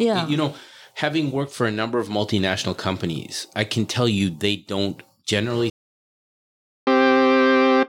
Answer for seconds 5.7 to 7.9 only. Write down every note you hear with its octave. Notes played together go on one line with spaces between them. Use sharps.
C4 G4